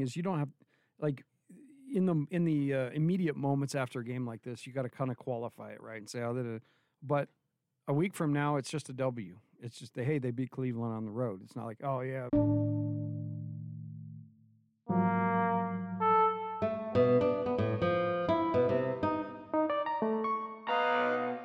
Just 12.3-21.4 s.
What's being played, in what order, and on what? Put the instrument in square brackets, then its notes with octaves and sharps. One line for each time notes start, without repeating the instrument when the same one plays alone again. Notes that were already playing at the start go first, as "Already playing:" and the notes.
[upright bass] A2 D#3 [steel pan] D4
[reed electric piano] G#2 F3 F#3 [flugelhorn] A#3
[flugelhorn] A4
[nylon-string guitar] A3
B2
D4
B3
A2
F3
E4
B2
C3
D#4
[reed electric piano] D#4
D5
A#5
A3
C#6
[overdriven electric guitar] B2 A#5 [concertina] B4 F5 [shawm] D#5